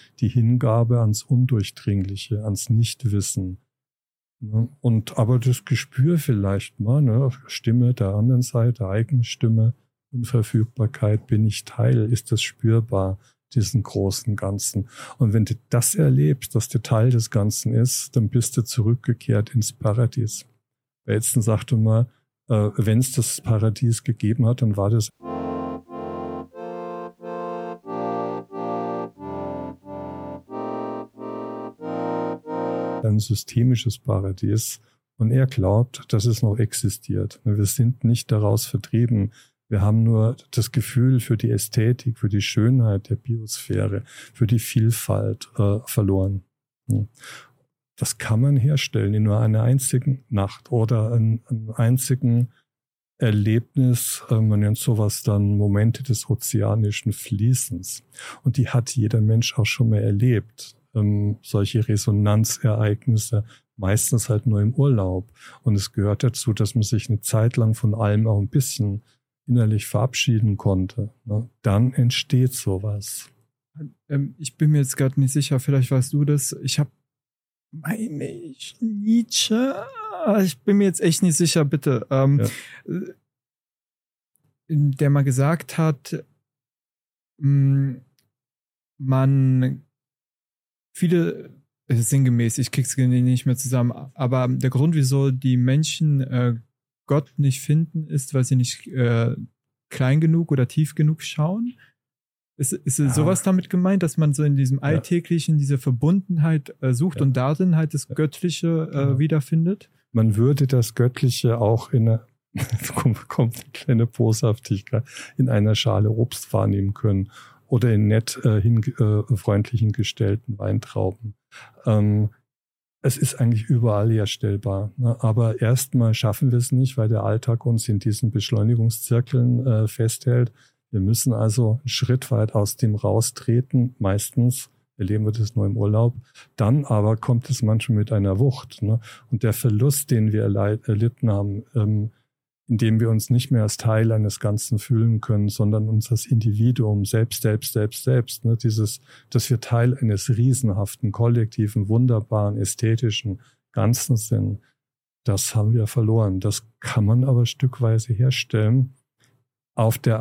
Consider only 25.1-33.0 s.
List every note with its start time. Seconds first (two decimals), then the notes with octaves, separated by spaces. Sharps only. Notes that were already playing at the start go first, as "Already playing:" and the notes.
25.22 F2 D#3 A3 C4 F4
25.88 F2 D#3 A3 C4 F4
26.54 F3 A#3 F4 A4 C5
27.20 F3 A#3 F4 A4 C5
27.86 A#2 F3 A#3 D4 G4
28.51 A#2 F3 A#3 D4 G4
29.17 F2 C3 G3 D4
29.83 F2 C3 G3 D4
30.48 A#2 A3 C4 D#4 G4
31.14 A#2 A3 C4 D#4 G4
31.80 A#2 F3 C4 D#4 A#4
32.46 A#2 F3 C4 D#4 A#4